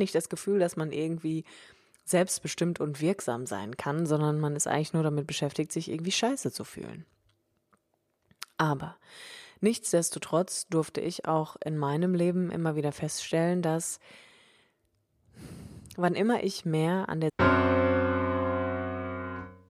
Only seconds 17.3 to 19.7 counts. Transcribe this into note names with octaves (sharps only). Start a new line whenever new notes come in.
F#2 F#3 C4 D4 C5 F6